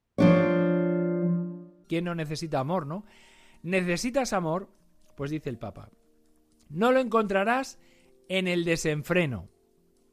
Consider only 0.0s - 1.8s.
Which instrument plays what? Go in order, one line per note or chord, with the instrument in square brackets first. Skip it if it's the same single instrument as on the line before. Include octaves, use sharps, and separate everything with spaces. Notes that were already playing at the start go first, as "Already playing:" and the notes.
[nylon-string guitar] F3 D4 C#5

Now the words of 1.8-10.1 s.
¿Quién no necesita amor, no? ¿Necesitas amor? Pues dice el Papa, no lo encontrarás en el desenfreno,